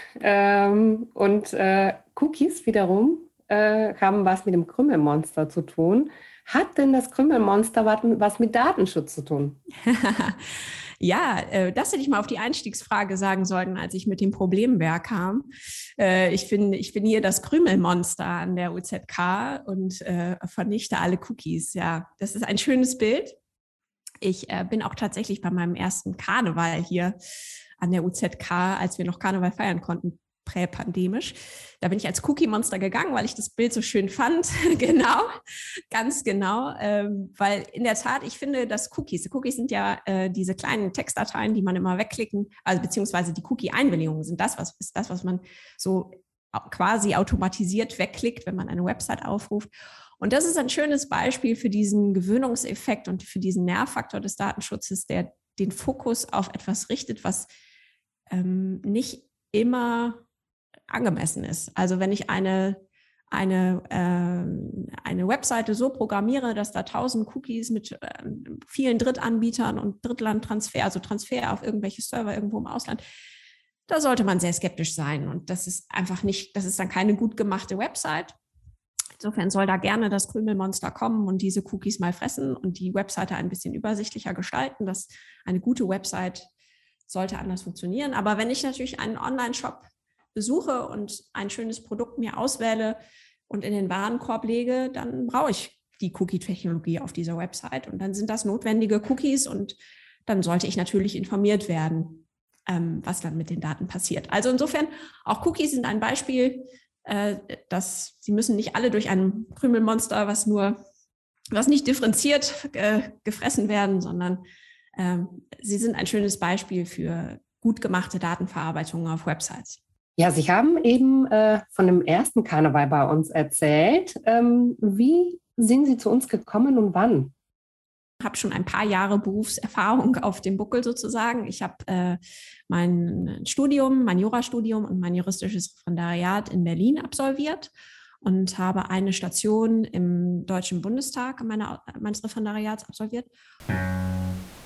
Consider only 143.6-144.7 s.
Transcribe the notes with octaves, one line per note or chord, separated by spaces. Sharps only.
F#2